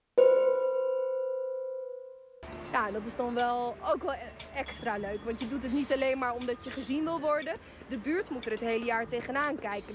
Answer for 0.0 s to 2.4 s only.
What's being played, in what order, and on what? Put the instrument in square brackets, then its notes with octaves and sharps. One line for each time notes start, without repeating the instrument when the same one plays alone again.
[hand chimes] B4 C5